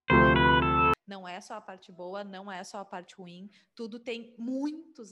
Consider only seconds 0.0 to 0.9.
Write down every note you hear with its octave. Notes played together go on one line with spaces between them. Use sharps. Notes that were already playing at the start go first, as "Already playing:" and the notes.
D2 C3 F3 A3 C5
B4
A4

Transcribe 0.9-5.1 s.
Não é só a parte boa, não é só a parte ruim, tudo tem muitos